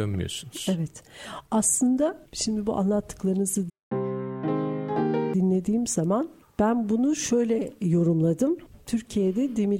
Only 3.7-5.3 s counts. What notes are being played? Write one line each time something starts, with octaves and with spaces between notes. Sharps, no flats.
C3 G3 C4
D#3 G#3 C4
G#4
D#3 A#3 G4
A#4